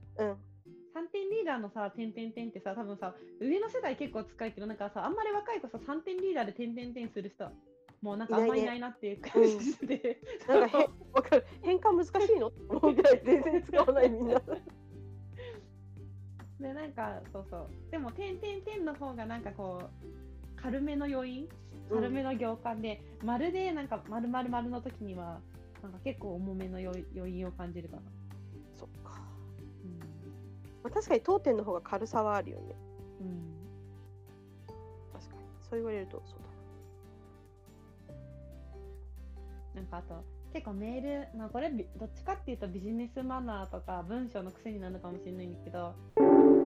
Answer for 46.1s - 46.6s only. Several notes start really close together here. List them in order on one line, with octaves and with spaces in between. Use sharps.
A4 C#4 G4 F4 D4